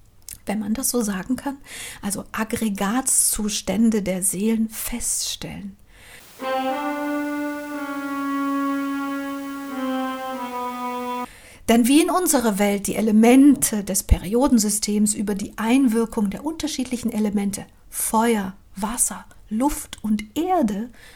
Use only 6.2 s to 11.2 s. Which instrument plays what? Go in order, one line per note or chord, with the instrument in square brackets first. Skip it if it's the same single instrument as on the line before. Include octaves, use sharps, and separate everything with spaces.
[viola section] C4
D4
C#4
C4
B3